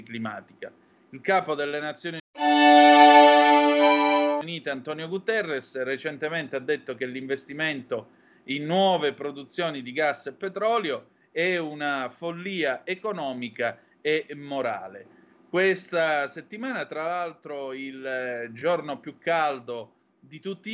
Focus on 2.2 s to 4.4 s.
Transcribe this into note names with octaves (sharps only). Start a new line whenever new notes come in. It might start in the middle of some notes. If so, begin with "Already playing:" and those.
D4 A4 F#5 A5
G5 B5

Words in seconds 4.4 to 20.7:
Unite Antonio Guterres recentemente ha detto che l'investimento in nuove produzioni di gas e petrolio è una follia economica e morale. Questa settimana, tra l'altro, il giorno più caldo di tutti